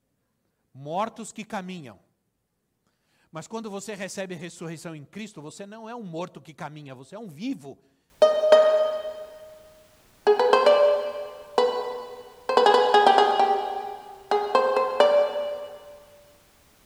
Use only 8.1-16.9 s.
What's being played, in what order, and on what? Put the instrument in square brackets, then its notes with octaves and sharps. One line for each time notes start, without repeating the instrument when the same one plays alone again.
[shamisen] D#5
D#5
G#4
B4
C5
D5
B4
C5
B4
G#4
B4
G#4
G4
G#4
G4
G#4
C5
C5
D5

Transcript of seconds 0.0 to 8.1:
Mortos que caminham. Mas quando você recebe a ressurreição em Cristo, você não é um morto que caminha, você é um vivo